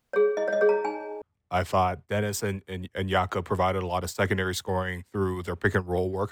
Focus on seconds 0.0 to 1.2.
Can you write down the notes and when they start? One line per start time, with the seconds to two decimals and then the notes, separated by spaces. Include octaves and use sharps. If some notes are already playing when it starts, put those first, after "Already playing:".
0.13 G#4 C#5
0.37 E4 D#5
0.48 C#5
0.53 D#5
0.61 G#4 C#5
0.69 A#5
0.85 D#4 G#5